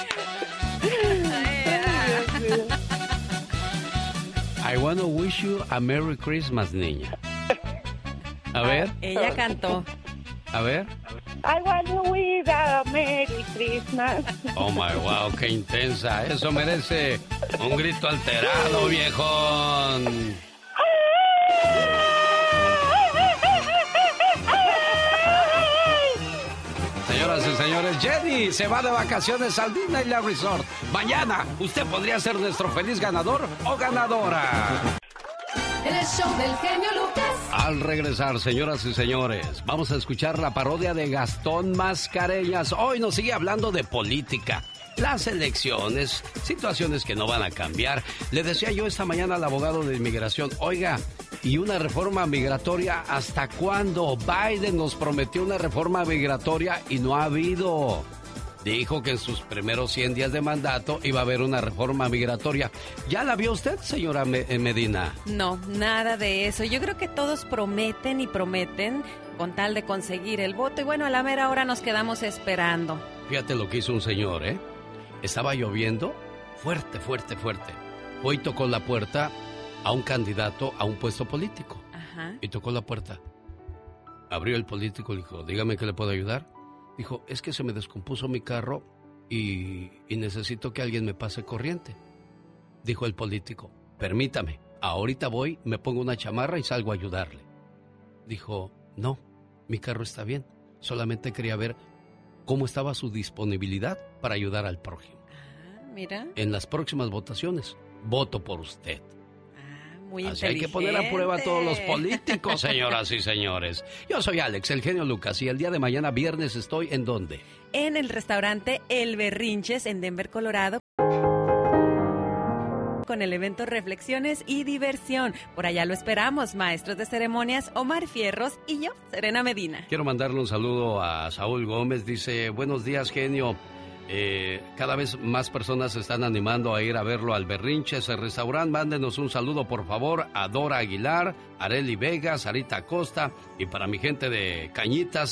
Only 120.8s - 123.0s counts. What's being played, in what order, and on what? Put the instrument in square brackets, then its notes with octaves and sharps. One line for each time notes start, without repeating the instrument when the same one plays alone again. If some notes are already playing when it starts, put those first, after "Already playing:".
[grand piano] D#3 [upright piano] G#4 C5
[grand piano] G#1 [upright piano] G#4 C5
[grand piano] D#3 [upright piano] G#4 C5
[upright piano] G#4
[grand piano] G#1 [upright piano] D#4 G4
[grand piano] G2
G#1
A#2
C4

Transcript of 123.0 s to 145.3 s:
con el evento Reflexiones y Diversión. Por allá lo esperamos, maestros de ceremonias Omar Fierros y yo, Serena Medina. Quiero mandarle un saludo a Saúl Gómez. Dice, buenos días, genio. Eh, cada vez más personas se están animando a ir a verlo al Berrinche, ese restaurante. Mándenos un saludo, por favor, a Dora Aguilar, Areli Vega, Sarita Costa y para mi gente de Cañitas,